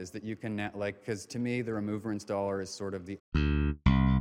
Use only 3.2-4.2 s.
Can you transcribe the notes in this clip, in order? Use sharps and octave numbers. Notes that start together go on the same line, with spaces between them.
D2
C2